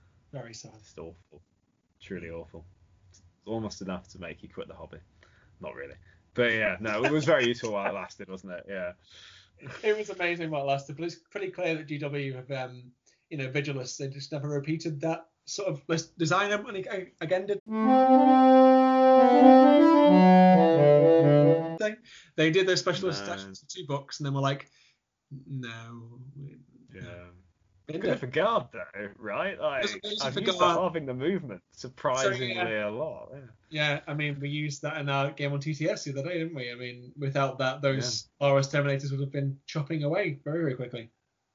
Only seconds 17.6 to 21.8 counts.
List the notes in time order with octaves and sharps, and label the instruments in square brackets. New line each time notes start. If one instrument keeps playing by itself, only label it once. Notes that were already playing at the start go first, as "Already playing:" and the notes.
[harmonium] A3
C4
C4
D4
C4
B3
D4
C4
D4
E4
D4
F#3
E3
D3
E3
D3
E3
E3